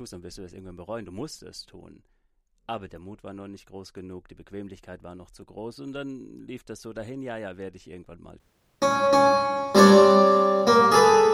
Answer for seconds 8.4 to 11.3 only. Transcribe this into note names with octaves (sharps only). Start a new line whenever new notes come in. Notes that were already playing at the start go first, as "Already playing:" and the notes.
C#4
C#4
G3 C4 D4 C#5 D5
A#3
G#4 A4 B4